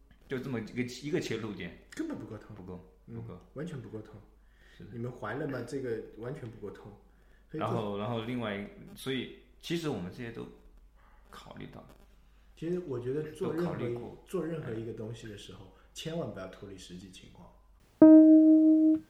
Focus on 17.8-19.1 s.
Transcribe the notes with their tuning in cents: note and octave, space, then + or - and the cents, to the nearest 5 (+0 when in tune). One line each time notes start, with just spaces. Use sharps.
D#4 +15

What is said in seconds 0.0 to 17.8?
就这么一个一个切入点，根本不够通，不够，不够。完全不够通。是的你们怀了吗？这个完全不够通。所以这然后，然后另外一，所以其实我们这些都考虑到，其实我觉得做任何考虑过做任何一个东西的时候，千万不要脱离实际情况。